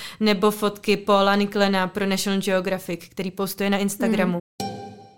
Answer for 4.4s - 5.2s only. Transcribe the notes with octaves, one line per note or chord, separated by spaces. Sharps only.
G5